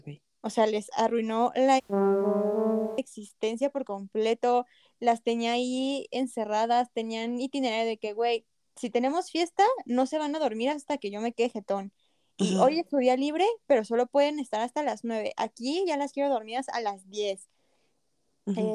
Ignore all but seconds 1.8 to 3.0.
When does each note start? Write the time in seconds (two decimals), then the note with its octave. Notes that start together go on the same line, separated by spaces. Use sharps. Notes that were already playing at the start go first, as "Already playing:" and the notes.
1.91 G3
2.23 G#3
2.54 A3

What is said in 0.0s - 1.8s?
güey. O sea, les arruinó la